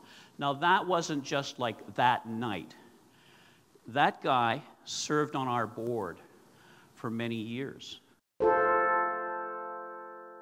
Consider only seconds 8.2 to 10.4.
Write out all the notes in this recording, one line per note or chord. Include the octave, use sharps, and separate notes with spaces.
F4 A4 C5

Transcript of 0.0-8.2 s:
Now, that wasn't just like that night. That guy served on our board for many years.